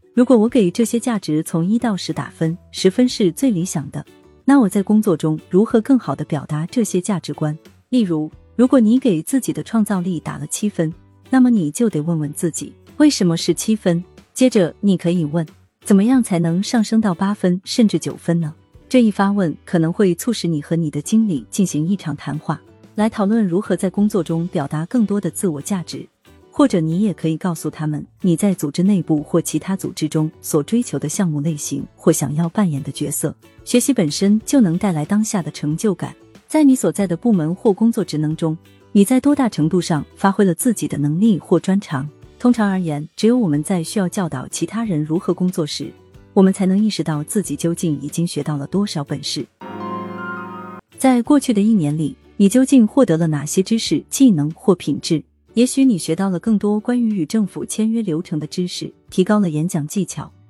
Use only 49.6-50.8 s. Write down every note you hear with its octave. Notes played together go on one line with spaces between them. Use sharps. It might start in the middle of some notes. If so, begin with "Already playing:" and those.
G#2 F#3 C4 F4 A#5
C6
F6
D#6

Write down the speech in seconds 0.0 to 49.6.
如果我给这些价值从一到十打分，十分是最理想的，那我在工作中如何更好的表达这些价值观？例如，如果你给自己的创造力打了七分，那么你就得问问自己为什么是七分。接着，你可以问：怎么样才能上升到八分甚至九分呢？这一发问可能会促使你和你的经理进行一场谈话，来讨论如何在工作中表达更多的自我价值。或者你也可以告诉他们你在组织内部或其他组织中所追求的项目类型或想要扮演的角色。学习本身就能带来当下的成就感。在你所在的部门或工作职能中，你在多大程度上发挥了自己的能力或专长？通常而言，只有我们在需要教导其他人如何工作时。我们才能意识到自己究竟已经学到了多少本事。